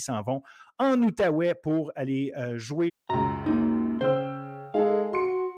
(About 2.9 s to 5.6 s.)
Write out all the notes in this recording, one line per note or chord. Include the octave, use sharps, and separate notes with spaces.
C#2 F#2 A#5
A#3 D#4
C#3 C5 G5 E6
G#3 D#4 G#4 A4 F5
F#4 C6 C#7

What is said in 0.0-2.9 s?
s'en vont en Outaouais pour aller euh, jouer